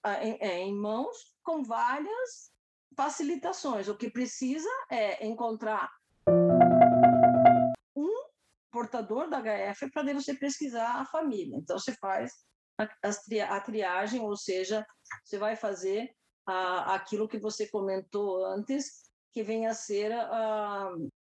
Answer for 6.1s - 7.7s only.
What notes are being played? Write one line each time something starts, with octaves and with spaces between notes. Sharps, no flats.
F3 D5
B2 E5
F5
B2 E5
F5
B2 E5
F5
E5
B2 F5
E5
B2 F5
E5